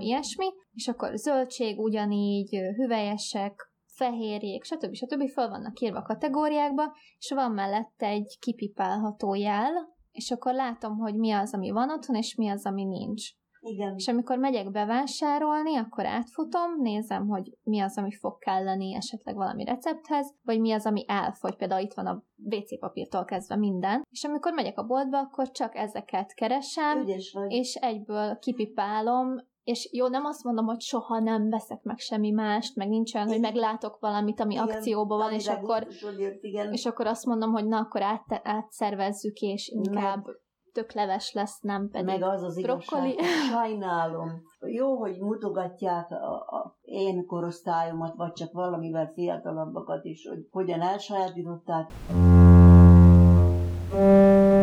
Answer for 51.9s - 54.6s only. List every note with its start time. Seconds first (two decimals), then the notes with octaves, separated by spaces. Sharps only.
52.12 F2
53.95 G3